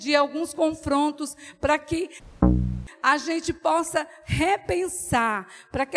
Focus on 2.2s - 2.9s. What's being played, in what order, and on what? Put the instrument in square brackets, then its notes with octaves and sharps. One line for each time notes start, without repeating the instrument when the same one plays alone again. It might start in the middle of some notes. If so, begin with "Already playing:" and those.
[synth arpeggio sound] B1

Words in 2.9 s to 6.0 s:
a gente possa repensar, para que